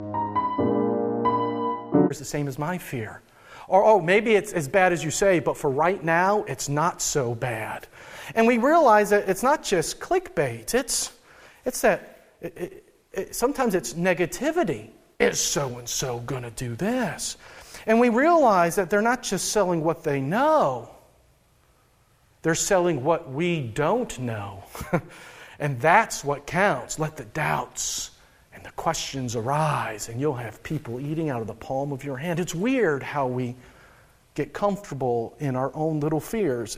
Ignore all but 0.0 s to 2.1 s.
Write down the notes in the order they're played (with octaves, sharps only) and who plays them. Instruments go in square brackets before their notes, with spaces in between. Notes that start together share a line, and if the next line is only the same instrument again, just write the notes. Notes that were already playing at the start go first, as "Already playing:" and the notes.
Already playing: [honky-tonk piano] G#2
A#5
B5
A#2 G#3 D4
B5
D3 F#3 D4 F4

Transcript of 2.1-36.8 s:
is the same as my fear. Or, oh, maybe it's as bad as you say, but for right now, it's not so bad. And we realize that it's not just clickbait, it's, it's that it, it, it, sometimes it's negativity. Is so and so going to do this? And we realize that they're not just selling what they know, they're selling what we don't know. And that's what counts. Let the doubts and the questions arise, and you'll have people eating out of the palm of your hand. It's weird how we get comfortable in our own little fears.